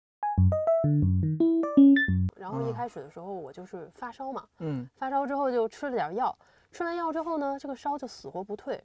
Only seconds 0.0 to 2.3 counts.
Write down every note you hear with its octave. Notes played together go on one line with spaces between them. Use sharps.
G#5
F#2
D#5
E5
D3
F#2
D#3
E4
D5
C#4
A6
F#2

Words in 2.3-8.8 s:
然后一嗯开始的时候我就是发烧嘛，嗯发烧之后就吃了点儿药，吃完药之后呢，这个烧就死活不退。